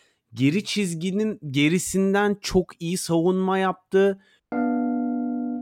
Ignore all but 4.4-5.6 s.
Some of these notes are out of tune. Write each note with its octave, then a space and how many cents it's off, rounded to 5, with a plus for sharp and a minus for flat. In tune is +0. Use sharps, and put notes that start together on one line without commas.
B3 -20 D4 +0 F5 +0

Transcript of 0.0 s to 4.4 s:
Geri çizginin gerisinden çok iyi savunma yaptı.